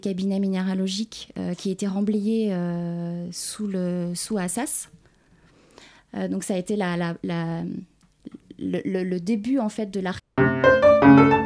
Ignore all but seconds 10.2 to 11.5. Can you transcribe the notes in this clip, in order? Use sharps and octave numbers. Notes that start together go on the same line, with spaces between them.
C3
C5
D5
C#3
A4
A5